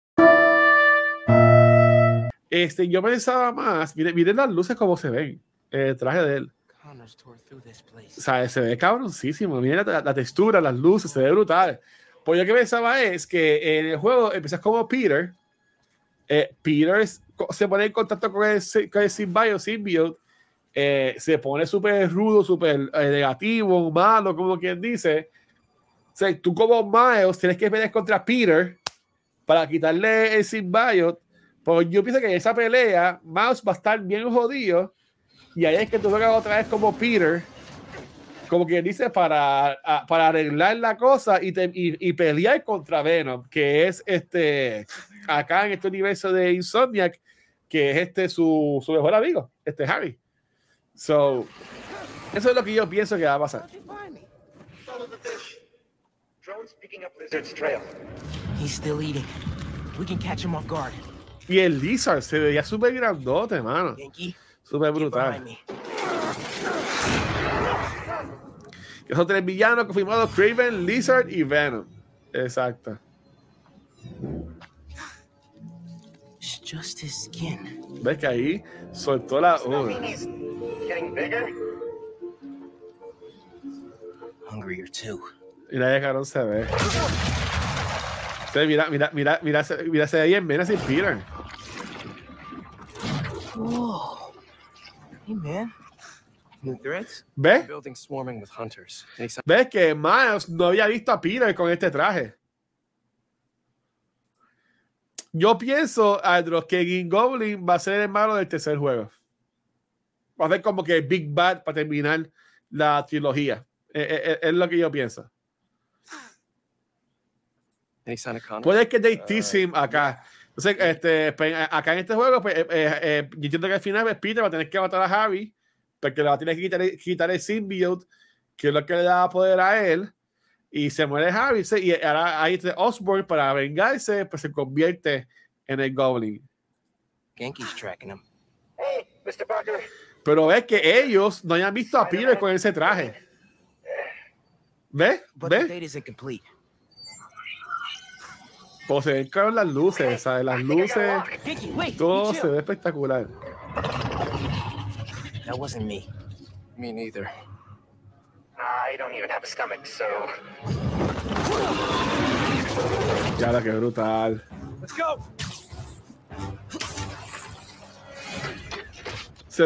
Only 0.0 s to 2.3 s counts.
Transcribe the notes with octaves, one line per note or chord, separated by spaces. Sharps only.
E4 D5
A#2 D#5 E5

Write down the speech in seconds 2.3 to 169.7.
Este, yo pensaba más, miren, miren las luces como se ven, el traje de él. O sea, se ve cabroncísimo. Miren la, la textura, las luces, se ve brutal. Pues yo que pensaba es que en el juego empiezas como Peter. eh, Peter se pone en contacto con el, con el symbiote, symbiote, eh, se pone súper rudo, súper eh, negativo, malo, como quien dice. O sea, tú como Miles tienes que pelear contra Peter para quitarle el symbiote. Pues yo pienso que en esa pelea, Miles va a estar bien jodido. Y ahí es que tú otra vez como Peter, como quien dice, para, para arreglar la cosa y pelear contra Venom, que es este, acá en este universo de Insomniac, que es este su, su mejor amigo, este Harry. So, eso es lo que yo pienso que va a pasar. Drone's picking up Lizard's trail. He's still eating. We can catch him off guard. Y el Lizard se veía súper grandote, mano. Súper brutal. Esos tres villanos confirmados: Craven, Lizard y Venom. Exacto. It's just his skin. ¿Ves que ahí soltó la. Does getting bigger? Hungrier too. Mira, ya cabrón se ve. Sí, mira, mira, mira, mira, se- mira, se ve bien, mira sin Peter. Whoa. Hey, man. ¿Ves? Building swarming with hunters. Any sign- ¿Ves que Miles no había visto a Peter con este traje? Yo pienso, Andros, que Green Goblin va a ser el malo del tercer juego. Va a ser como que Big Bad para terminar la trilogía. Eh, eh, eh, Es, lo que yo pienso. Puede que Dave Tissim acá. Entonces, este, pues, acá en este juego, pues, eh, yo entiendo que al final pues, Peter va a tener que matar a Harry, porque le va a tener que quitar, quitar el symbiote, que es lo que le da poder a él, y se muere Harry, sí, y ahora ahí este Osborn, para vengarse, pues se convierte en el Goblin. Genki's tracking him. Hey, Mr. Parker. Pero ves que ellos no hayan visto a Peter con ese traje. ¿Ves? ¿Ves? Pues se ven claro las luces, ¿sabes? Las luces, todo se ve espectacular. That wasn't me. Me neither. I don't even have a stomach, so. Ya la que brutal. Let's go! Se